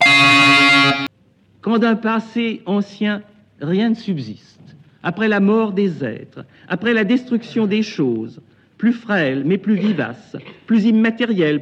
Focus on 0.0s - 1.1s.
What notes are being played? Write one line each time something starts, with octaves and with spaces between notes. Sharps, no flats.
C#4 F5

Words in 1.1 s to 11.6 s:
Quand d'un passé ancien rien ne subsiste, après la mort des êtres, après la destruction des choses, plus frêle mais plus vivace, plus immatérielle,